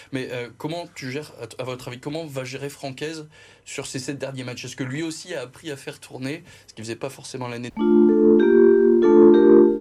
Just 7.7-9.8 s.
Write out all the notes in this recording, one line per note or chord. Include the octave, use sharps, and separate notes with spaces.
A3 D4 F4
A4
A#3 F4 G4
A3 D4 F4 A4
G4 A#4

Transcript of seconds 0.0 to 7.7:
Mais euh, comment tu gères, à, votre avis, comment va gérer Francaise sur ces sept derniers matchs? Est-ce que lui aussi a appris à faire tourner, ce qu'il faisait pas forcément l'année